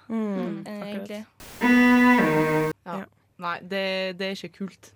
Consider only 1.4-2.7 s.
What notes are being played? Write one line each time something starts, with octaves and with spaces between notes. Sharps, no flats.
B3
D#3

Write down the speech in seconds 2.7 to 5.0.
Ja. Nei, det, det er ikke kult.